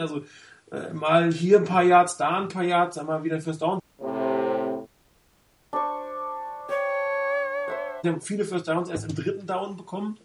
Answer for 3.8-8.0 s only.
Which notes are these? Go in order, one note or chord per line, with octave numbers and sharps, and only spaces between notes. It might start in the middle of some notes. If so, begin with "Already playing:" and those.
A2 C3
D4 C5 C#6
C#5 G5
C5 E5 F#5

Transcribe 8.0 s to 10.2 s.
Sie haben viele First Downs erst im dritten Down bekommen.